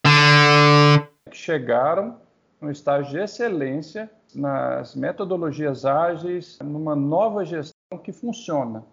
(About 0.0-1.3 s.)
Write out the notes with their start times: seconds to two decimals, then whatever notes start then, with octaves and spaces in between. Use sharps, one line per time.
0.05 D3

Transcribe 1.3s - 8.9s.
que chegaram no estágio de excelência nas metodologias ágeis, numa nova gestão que funciona.